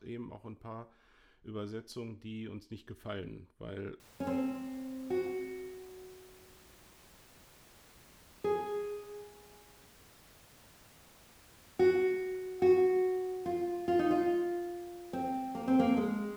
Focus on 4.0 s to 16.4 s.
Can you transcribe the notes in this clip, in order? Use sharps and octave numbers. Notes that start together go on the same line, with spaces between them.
C#4
C4
F#4
G#4
F#4
F#4
F4
F4
D#4
F4
C4
A#3
C4
A#3
G#3